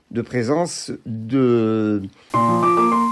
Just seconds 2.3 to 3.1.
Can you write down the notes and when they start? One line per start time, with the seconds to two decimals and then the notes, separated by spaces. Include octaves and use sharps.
2.34 A#2 C6
2.48 F3
2.63 F3 D6
2.77 A#3 D6
2.92 A#3 C6